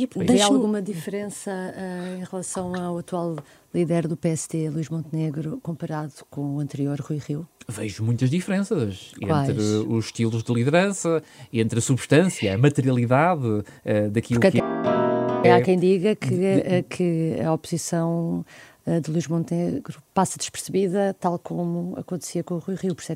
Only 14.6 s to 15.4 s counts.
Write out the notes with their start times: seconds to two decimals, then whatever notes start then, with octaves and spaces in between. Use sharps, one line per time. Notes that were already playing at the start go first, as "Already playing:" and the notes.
Already playing: E3 A#3 C#4 G4
14.84 B2 A#3 E4
15.29 B3